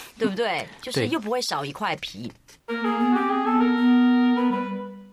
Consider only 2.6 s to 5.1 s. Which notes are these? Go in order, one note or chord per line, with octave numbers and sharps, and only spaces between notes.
A#3 A#4
A#3 G#4
B3
F#4
C4 G4
G#4
B3 A4
A#4
B3
B3 B4
G3 B4